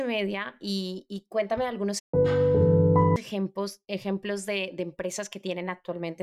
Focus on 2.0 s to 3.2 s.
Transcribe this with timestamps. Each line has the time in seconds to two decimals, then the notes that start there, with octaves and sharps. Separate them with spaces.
2.13 G1 B4
2.54 G2 E3 A4
2.96 B5